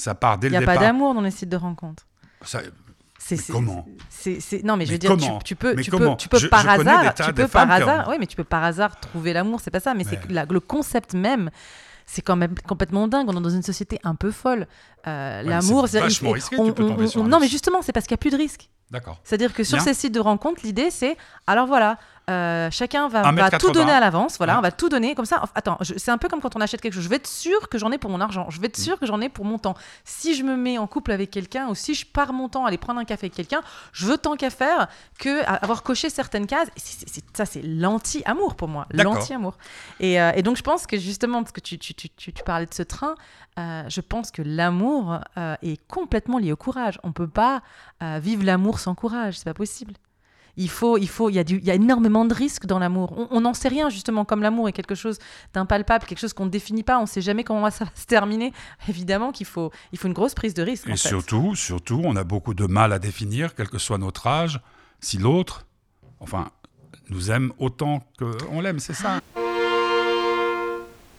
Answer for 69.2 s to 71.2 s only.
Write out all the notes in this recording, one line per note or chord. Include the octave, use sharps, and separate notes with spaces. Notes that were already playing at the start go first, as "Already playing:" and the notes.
A#3 F4